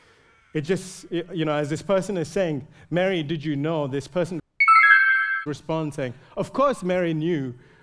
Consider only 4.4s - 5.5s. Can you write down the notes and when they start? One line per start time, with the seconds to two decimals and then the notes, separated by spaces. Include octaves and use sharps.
4.60 C#7
4.68 E6
4.75 C7
4.83 G#6
4.91 G6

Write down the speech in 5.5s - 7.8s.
responds saying, Of course, Mary knew